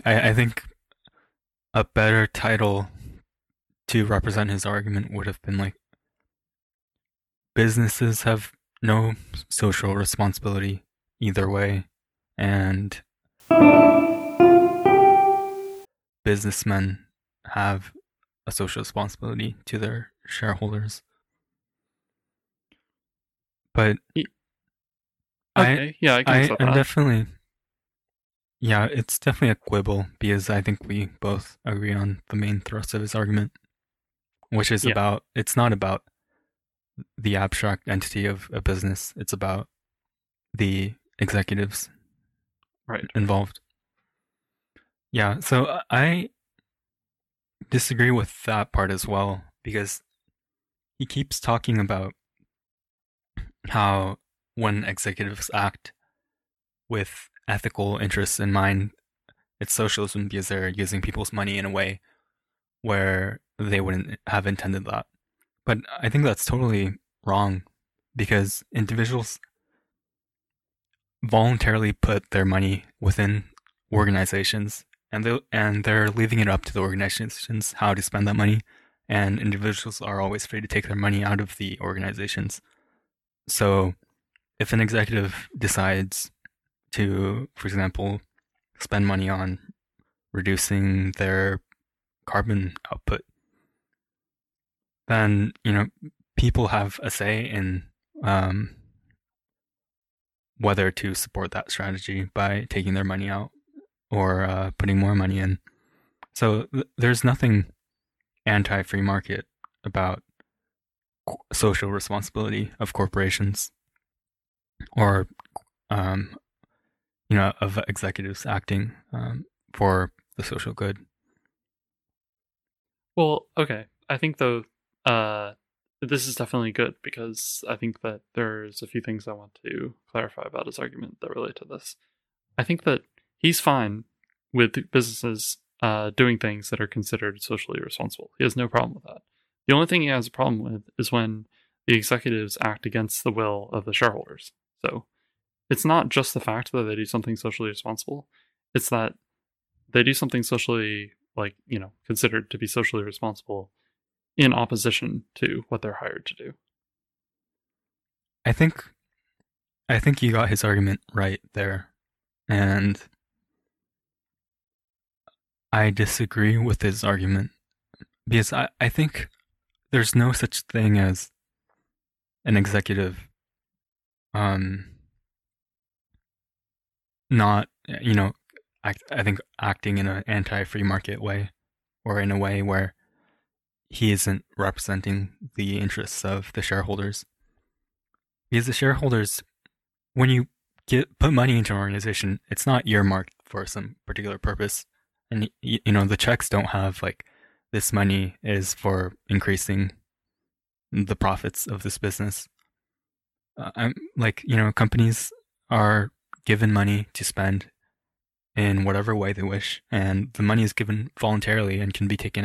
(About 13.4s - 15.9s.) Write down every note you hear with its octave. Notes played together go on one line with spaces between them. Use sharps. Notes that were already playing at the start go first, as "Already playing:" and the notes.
E4
D4
E4
F4
G4